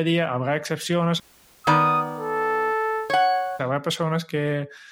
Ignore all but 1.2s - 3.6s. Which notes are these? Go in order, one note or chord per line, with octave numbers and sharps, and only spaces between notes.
D#3 B3 D5 D#6
A4
C#5 F#5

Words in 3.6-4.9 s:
habrá personas que,